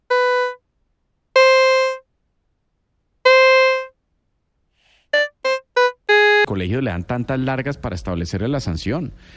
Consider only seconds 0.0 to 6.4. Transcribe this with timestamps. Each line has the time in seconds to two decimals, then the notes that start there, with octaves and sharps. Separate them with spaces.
0.10 B4
1.36 C5
3.26 C5
5.13 D5
5.45 C5
5.77 B4
6.09 G#4